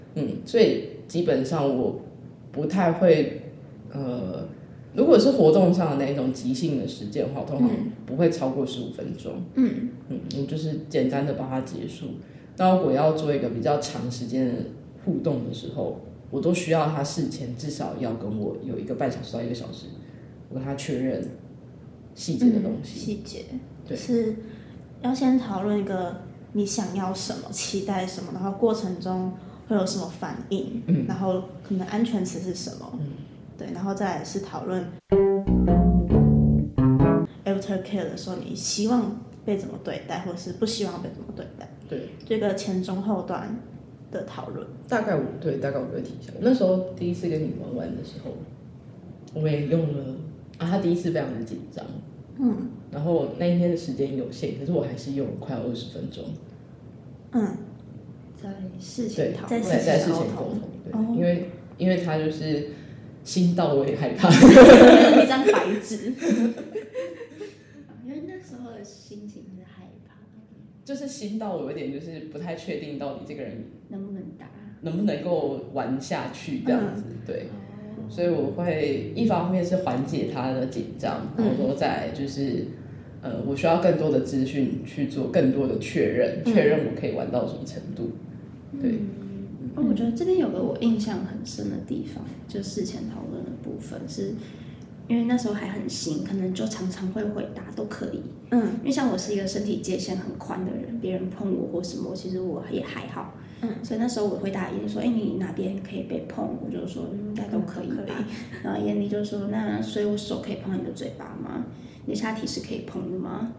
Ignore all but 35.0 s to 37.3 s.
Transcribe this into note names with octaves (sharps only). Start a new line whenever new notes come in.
G3
B1
B1 G#2 F3
A1 D2 A2 D3
C3
C#3 E3 G#3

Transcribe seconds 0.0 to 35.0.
嗯，所以基本上我不太会呃。如果是活动上的那种即兴的实践的话，通常不会超过十五分钟。嗯嗯，你就是简单的把它结束。那如果要做一个比较长时间的互动的时候，我都需要他事前至少要跟我有一个半小时到一个小时，我跟他确认细节的东西。细节对，是要先讨论一个你想要什么、期待什么，然后过程中会有什么反应，嗯，然后可能安全词是什么，嗯。对，然后再来是讨论